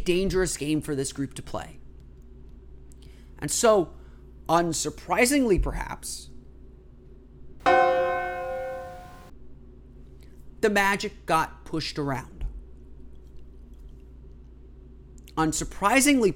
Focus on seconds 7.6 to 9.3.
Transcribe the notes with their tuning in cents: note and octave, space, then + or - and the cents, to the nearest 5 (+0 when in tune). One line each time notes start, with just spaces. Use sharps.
F#4 -40 C5 +0 F#5 +45